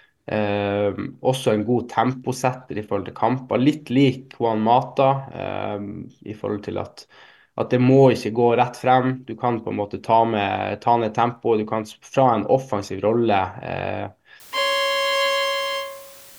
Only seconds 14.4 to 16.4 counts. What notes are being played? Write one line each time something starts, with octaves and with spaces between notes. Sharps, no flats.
C#5 C6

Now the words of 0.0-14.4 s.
Eh, også en god temposetter i forhold til kamper. Litt lik Juan Mata eh, i forhold til at, at det må ikke gå rett frem. Du kan på en måte ta, med, ta ned tempoet. Du kan fra en offensiv rolle eh,